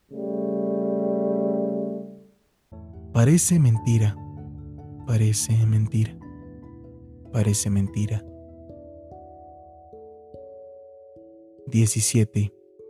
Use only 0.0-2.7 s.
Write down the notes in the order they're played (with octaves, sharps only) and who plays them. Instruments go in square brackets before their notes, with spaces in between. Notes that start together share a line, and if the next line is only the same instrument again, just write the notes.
[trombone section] C#3 G3 A3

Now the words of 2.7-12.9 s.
Parece mentira, parece mentira, parece mentira. 17.